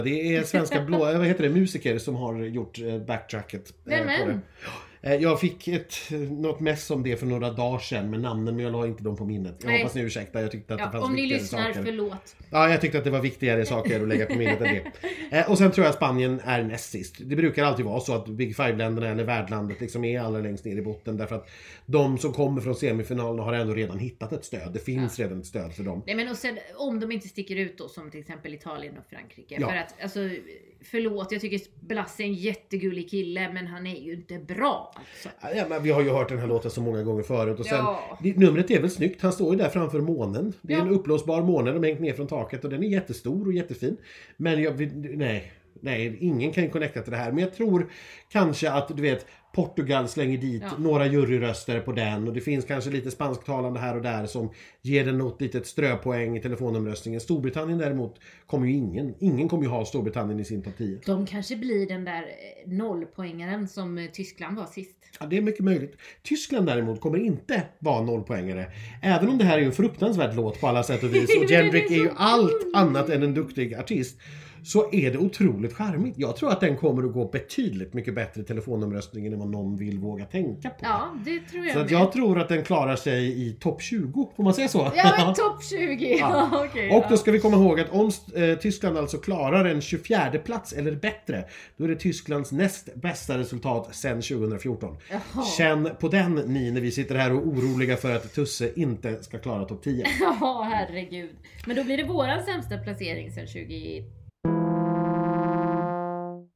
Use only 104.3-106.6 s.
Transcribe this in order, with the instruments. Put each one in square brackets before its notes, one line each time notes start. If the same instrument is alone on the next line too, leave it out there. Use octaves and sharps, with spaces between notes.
[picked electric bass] E3 G#3 [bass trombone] F3 [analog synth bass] E4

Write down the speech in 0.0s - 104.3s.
Det är svenska blå, vad heter det, musiker som har gjort eh, backtracket. eh, Nämen. Det. Eh, Jag fick ett, något mess om det för några dagar sedan med namnen men jag la inte dem på minnet. Jag Nej. hoppas ni ursäktar, jag tyckte att det Ja, fanns om ni lyssnar, saker. förlåt. Ja, jag tyckte att det var viktigare saker att lägga på minnet än det. Eh, och sen tror jag Spanien är näst sist. Det brukar alltid vara så att Big Five-länderna eller värdlandet liksom är allra längst ner i botten därför att de som kommer från semifinalerna har ändå redan hittat ett stöd. Det finns redan ett stöd för dem. Nej men och sen om de inte sticker ut då som till exempel Italien och Frankrike. Ja. För att alltså, förlåt jag tycker Blasse är en jättegullig kille men han är ju inte bra. Ja, men vi har ju hört den här låten så många gånger förut och sen, Ja. numret är väl snyggt, han står ju där framför månen. Det är Ja. en uppblåsbar måne, de hängt ner från taket och den är jättestor och jättefin. Men jag, nej, nej, ingen kan connecta till det här. Men jag tror kanske att du vet Portugal slänger dit Ja. några juryröster på den och det finns kanske lite spansktalande här och där som ger den något litet ströpoäng i telefonomröstningen. Storbritannien däremot kommer ju ingen, ingen kommer ju ha Storbritannien i sin topp 10. De kanske blir den där eh, nollpoängaren som eh, Tyskland var sist. Ja, det är mycket möjligt. Tyskland däremot kommer inte vara nollpoängare. Även om det här är en fruktansvärd låt på alla sätt och vis och Jendrik är ju allt annat än en duktig artist. Så är det otroligt charmigt. Jag tror att den kommer att gå betydligt mycket bättre i telefonomröstningen än vad någon vill våga tänka på. Ja, det tror jag Så att jag tror att den klarar sig i topp 20, får man säga så? Ja men topp 20! Ja. okej. Och då ska vi komma ihåg att om eh, Tyskland alltså klarar en 24 plats eller bättre, då är det Tysklands näst bästa resultat sedan 2014. Jaha. Känn på den ni när vi sitter här och är oroliga för att Tusse inte ska klara topp 10. Ja, herregud. Men då blir det våran sämsta placering sedan 2013.